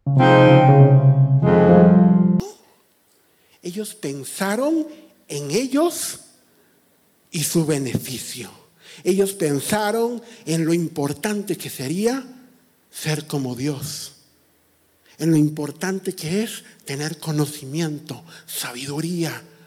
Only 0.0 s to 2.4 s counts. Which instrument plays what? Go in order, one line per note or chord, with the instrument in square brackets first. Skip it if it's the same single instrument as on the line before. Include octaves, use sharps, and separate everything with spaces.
[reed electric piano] C#3
[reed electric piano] C3 [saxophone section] F3 G#3 C4 D#4
[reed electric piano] C#3
C#3
C3
[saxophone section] F2 D#3 G#3 [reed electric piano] F3
[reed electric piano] F3
G3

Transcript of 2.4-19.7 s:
Ellos pensaron en ellos y su beneficio. Ellos pensaron en lo importante que sería ser como Dios, en lo importante que es tener conocimiento, sabiduría,